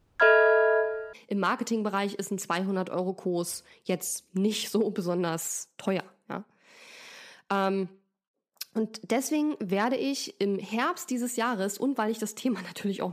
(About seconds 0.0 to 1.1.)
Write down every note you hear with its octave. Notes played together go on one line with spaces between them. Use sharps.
A4 D#5 E5 B5 F6 G#6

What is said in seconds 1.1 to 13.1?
Im Marketingbereich ist ein 200 Euro Kurs jetzt nicht so besonders teuer. Ja? Ähm, und deswegen werde ich im Herbst dieses Jahres und weil ich das Thema natürlich auch